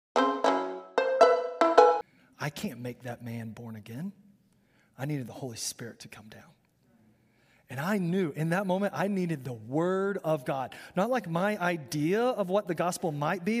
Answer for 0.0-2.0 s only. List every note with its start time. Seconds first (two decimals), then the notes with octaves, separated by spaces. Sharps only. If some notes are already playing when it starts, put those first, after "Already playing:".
0.16 C#3 C4 C5
0.44 F#3 C#4 E4
0.98 C5
1.21 B4 E5
1.61 E4
1.78 A4 B4 G#5